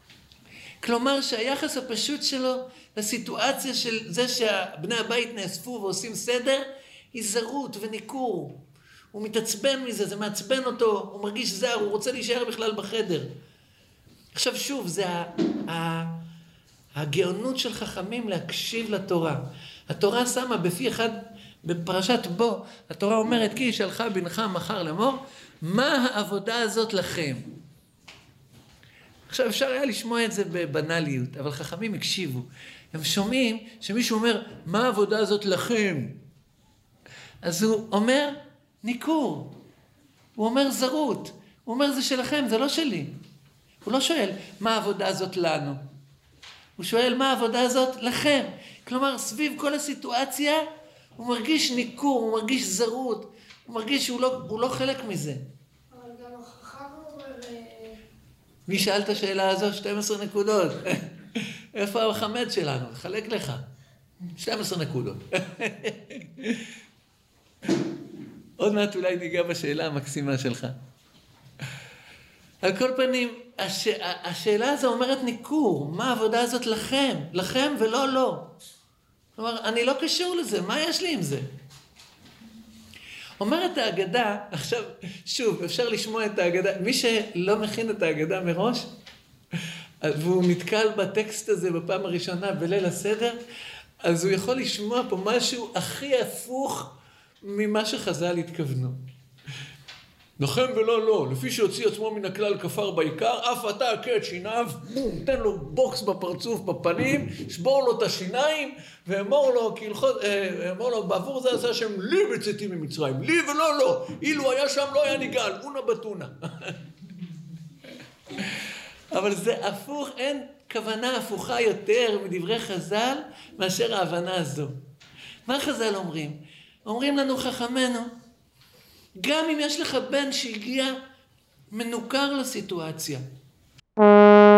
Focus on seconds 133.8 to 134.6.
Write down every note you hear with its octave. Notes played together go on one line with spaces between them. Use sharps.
G#3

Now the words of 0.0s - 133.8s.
כלומר שהיחס הפשוט שלו לסיטואציה של זה שבני הבית נאספו ועושים סדר, היא זרות וניכור. הוא מתעצבן מזה, זה מעצבן אותו, הוא מרגיש זר, הוא רוצה להישאר בכלל בחדר. עכשיו שוב, זה הגאונות של חכמים להקשיב לתורה. התורה שמה בפי אחד, בפרשת בו, התורה אומרת, כי ישאלך בנך מחר לאמור, מה העבודה הזאת לכם? עכשיו אפשר היה לשמוע את זה בבנאליות, אבל חכמים הקשיבו. הם שומעים שמישהו אומר, מה העבודה הזאת לכם? אז הוא אומר, ניכור. הוא אומר זרות. הוא אומר, זה שלכם, זה לא שלי. הוא לא שואל, מה העבודה הזאת לנו? הוא שואל, מה העבודה הזאת לכם? כלומר, סביב כל הסיטואציה, הוא מרגיש ניכור, הוא מרגיש זרות, הוא מרגיש שהוא לא, לא חלק מזה. מי שאל את השאלה הזו? 12 נקודות. איפה החמד שלנו? חלק לך. 12 נקודות. עוד מעט אולי ניגע בשאלה המקסימה שלך. על כל פנים, הש... השאלה הזו אומרת ניכור, מה העבודה הזאת לכם? לכם ולא לא. כלומר, אני לא קשור לזה, מה יש לי עם זה? אומרת ההגדה, עכשיו, שוב, אפשר לשמוע את ההגדה, מי שלא מכין את ההגדה מראש, והוא נתקל בטקסט הזה בפעם הראשונה בליל הסדר, אז הוא יכול לשמוע פה משהו הכי הפוך ממה שחז"ל התכוונו. נחם ולא לא, לפי שהוציא עצמו מן הכלל כפר בעיקר, אף אתה הכה את שיניו, תן לו בוקס בפרצוף, בפנים, שבור לו את השיניים, ואמור לו, כהלכות, אה, אמור לו, בעבור זה עשה השם לי בצאתי ממצרים, לי ולא לא, אילו היה שם לא היה נגאל, אונה בתונה. אבל זה הפוך, אין כוונה הפוכה יותר מדברי חז"ל מאשר ההבנה הזו. מה חז"ל אומרים? אומרים לנו חכמינו, גם אם יש לך בן שהגיע מנוכר לסיטואציה,